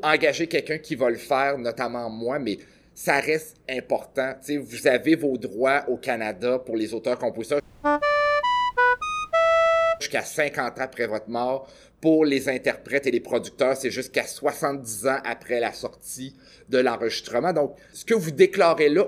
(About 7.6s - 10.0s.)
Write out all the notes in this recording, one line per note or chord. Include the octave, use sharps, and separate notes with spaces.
D4
D5
B5
B4
D#6
E5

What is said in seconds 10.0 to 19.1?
jusqu'à 50 ans après votre mort. Pour les interprètes et les producteurs, c'est jusqu'à 70 ans après la sortie de l'enregistrement. Donc, ce que vous déclarez là